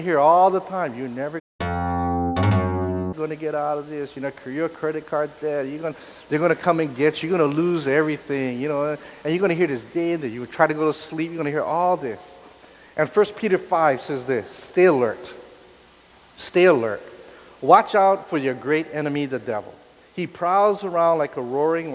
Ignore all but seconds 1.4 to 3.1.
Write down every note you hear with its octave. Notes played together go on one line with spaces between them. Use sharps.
F2
F#2
G#2
F#2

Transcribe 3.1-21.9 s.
going to get out of this. You know, your credit card debt. You're going, they're going to come and get you. You're going to lose everything. You know, and you're going to hear this day that you try to go to sleep. You're going to hear all this. And 1 Peter 5 says this Stay alert. Stay alert. Watch out for your great enemy, the devil. He prowls around like a roaring